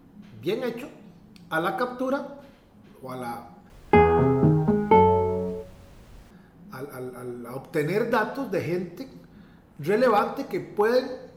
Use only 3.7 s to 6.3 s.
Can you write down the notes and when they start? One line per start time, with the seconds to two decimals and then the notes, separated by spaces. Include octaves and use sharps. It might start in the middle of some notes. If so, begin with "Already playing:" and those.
3.93 E2 G#4
4.19 C3
4.43 D#3
4.68 G#3
4.91 F#2 A4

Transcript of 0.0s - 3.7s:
bien hecho, a la captura o a, la,